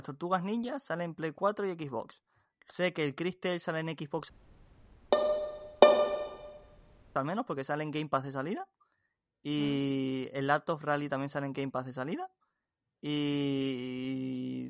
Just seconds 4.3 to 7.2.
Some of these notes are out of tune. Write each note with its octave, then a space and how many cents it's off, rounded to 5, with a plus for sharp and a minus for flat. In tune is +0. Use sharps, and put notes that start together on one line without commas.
D5 +45
D5 +20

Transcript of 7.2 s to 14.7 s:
al menos porque sale en Game Pass de salida. Y el Art of Rally también sale en Game Pass de salida. Y